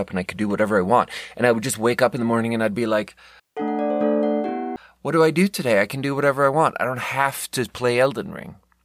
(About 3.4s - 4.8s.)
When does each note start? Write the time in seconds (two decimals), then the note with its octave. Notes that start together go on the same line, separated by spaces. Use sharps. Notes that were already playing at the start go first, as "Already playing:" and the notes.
3.57 A3 D4 A4 F#5
3.68 F#5
3.79 D5
3.90 C5
4.01 A3 D4 A4 D5
4.23 F#5
4.44 B3 E4 G4 F#5